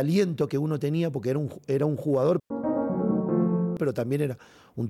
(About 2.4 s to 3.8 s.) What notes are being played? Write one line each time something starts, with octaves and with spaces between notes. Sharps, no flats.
A#3 C#4
C4 D#4
A#3 C#4
F#3
A3
D#3 F#3
F3 A3